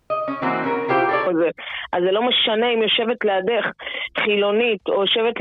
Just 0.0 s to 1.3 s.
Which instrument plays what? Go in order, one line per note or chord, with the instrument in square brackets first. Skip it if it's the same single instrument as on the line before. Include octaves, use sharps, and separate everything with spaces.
[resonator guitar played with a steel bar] D#5
C#4
E3 A#3 C4 F#4
C#4 A#4
E4 F4 G4 C5
A4 C#5 D5